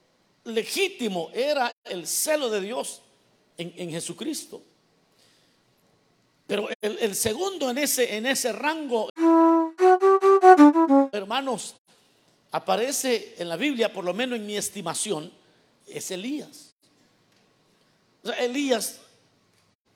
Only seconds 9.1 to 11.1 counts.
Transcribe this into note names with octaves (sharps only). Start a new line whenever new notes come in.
E4
F#4
G4
G4
F#4
D4
E4
C#4